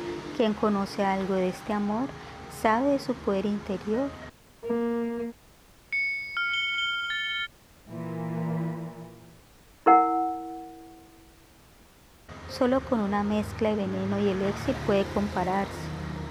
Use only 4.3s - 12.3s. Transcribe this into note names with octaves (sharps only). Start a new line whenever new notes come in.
A#3
C#7
F6
G7
G7
A6
A#2 E3
E4 A#4 F#5